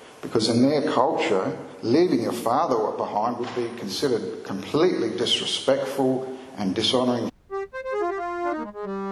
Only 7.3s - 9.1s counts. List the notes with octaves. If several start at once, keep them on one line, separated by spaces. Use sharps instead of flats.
G4
C5
C5
G#4
F4
G4
F4
D4
D#4
A#3
G#3
G#3
G3